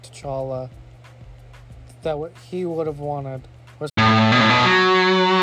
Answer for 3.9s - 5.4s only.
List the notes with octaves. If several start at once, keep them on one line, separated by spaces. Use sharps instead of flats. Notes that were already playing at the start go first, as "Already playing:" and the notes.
A2
B2
A2
B2
F#3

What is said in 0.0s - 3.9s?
T'Challa that what he would have wanted was